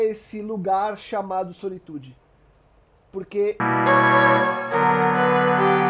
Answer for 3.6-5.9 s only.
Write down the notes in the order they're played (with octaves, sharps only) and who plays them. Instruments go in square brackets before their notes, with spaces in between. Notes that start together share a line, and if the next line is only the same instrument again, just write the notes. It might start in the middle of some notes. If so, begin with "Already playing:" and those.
Already playing: [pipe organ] B2 G3 A#3 E4
[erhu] C#5
[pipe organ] D3 F#3 B3 [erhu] A#4
[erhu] B4
G4